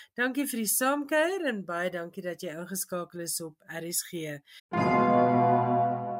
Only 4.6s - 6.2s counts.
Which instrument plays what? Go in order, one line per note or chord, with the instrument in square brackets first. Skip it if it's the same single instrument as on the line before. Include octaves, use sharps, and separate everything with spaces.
[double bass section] B2 [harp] G#3 F4 [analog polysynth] F5